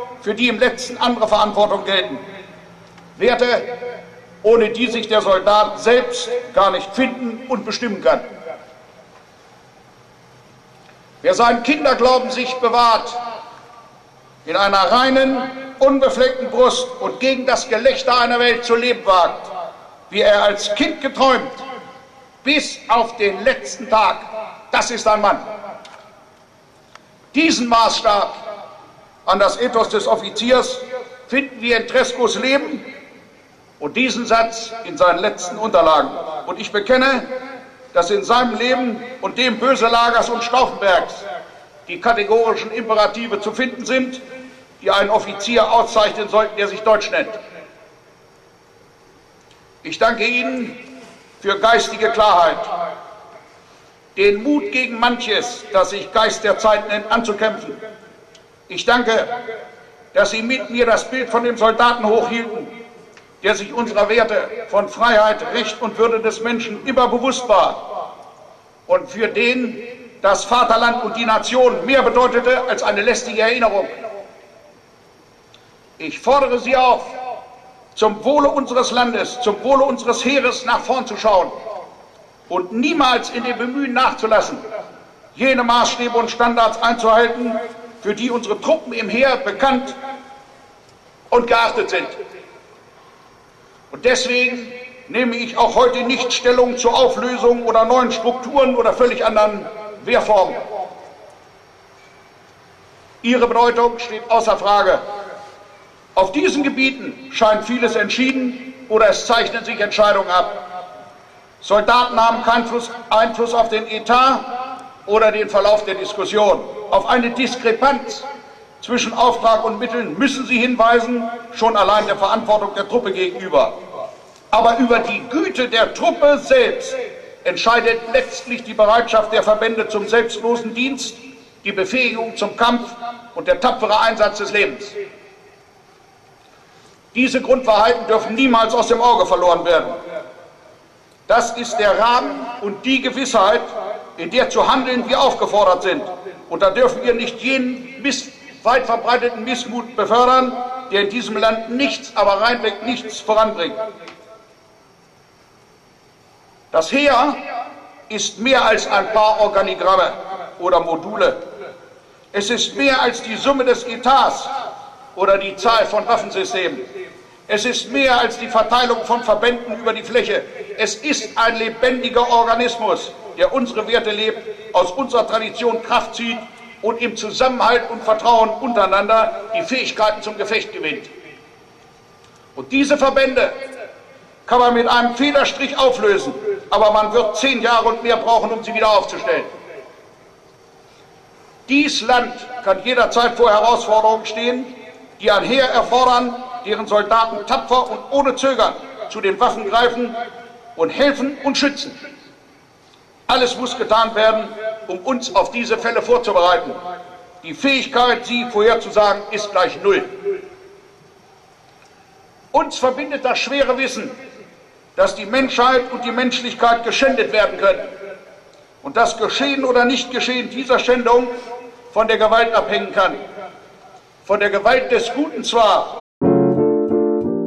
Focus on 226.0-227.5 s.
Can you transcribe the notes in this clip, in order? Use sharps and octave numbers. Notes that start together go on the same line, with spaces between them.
C#3 F#3 A3 C#4 F4
A3 D4 F4 A4
A3 D4 F4 A4
F3 A#3 D4 G4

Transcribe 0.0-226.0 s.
für die im letzten andere Verantwortung gelten. Werte, ohne die sich der Soldat selbst gar nicht finden und bestimmen kann. Wer seinen Kinderglauben sich bewahrt, in einer reinen, unbefleckten Brust und gegen das Gelächter einer Welt zu leben wagt, wie er als Kind geträumt, bis auf den letzten Tag, das ist ein Mann. Diesen Maßstab an das Ethos des Offiziers finden wir in Trescos Leben und diesen Satz in seinen letzten Unterlagen. Und ich bekenne, dass in seinem Leben und dem Böselagers und Stauffenbergs die kategorischen Imperative zu finden sind, die einen Offizier auszeichnen sollten, der sich Deutsch nennt. Ich danke Ihnen für geistige Klarheit. den Mut gegen manches, das sich Geist der Zeit nennt, anzukämpfen. Ich danke, dass Sie mit mir das Bild von dem Soldaten hochhielten, der sich unserer Werte von Freiheit, Recht und Würde des Menschen immer bewusst war und für den das Vaterland und die Nation mehr bedeutete als eine lästige Erinnerung. Ich fordere Sie auf, zum Wohle unseres Landes, zum Wohle unseres Heeres nach vorn zu schauen und niemals in dem Bemühen nachzulassen, jene Maßstäbe und Standards einzuhalten, für die unsere Truppen im Heer bekannt und geachtet sind. Und deswegen nehme ich auch heute nicht Stellung zur Auflösung oder neuen Strukturen oder völlig anderen Wehrformen. Ihre Bedeutung steht außer Frage. Auf diesen Gebieten scheint vieles entschieden oder es zeichnen sich Entscheidungen ab. Soldaten haben keinen Einfluss auf den Etat oder den Verlauf der Diskussion. Auf eine Diskrepanz zwischen Auftrag und Mitteln müssen sie hinweisen, schon allein der Verantwortung der Truppe gegenüber. Aber über die Güte der Truppe selbst entscheidet letztlich die Bereitschaft der Verbände zum selbstlosen Dienst, die Befähigung zum Kampf und der tapfere Einsatz des Lebens. Diese Grundwahrheiten dürfen niemals aus dem Auge verloren werden. Das ist der Rahmen und die Gewissheit, in der zu handeln wir aufgefordert sind. Und da dürfen wir nicht jenen Miss, weit verbreiteten Missmut befördern, der in diesem Land nichts, aber reinweg nichts voranbringt. Das Heer ist mehr als ein paar Organigramme oder Module. Es ist mehr als die Summe des Etats oder die Zahl von Waffensystemen. Es ist mehr als die Verteilung von Verbänden über die Fläche. Es ist ein lebendiger Organismus, der unsere Werte lebt, aus unserer Tradition Kraft zieht und im Zusammenhalt und Vertrauen untereinander die Fähigkeiten zum Gefecht gewinnt. Und diese Verbände kann man mit einem Federstrich auflösen, aber man wird zehn Jahre und mehr brauchen, um sie wieder aufzustellen. Dies Land kann jederzeit vor Herausforderungen stehen, die ein Heer erfordern, deren Soldaten tapfer und ohne Zögern zu den Waffen greifen und helfen und schützen. Alles muss getan werden, um uns auf diese Fälle vorzubereiten. Die Fähigkeit, sie vorherzusagen, ist gleich Null. Uns verbindet das schwere Wissen, dass die Menschheit und die Menschlichkeit geschändet werden können. Und das Geschehen oder Nichtgeschehen dieser Schändung von der Gewalt abhängen kann. Von der Gewalt des Guten zwar,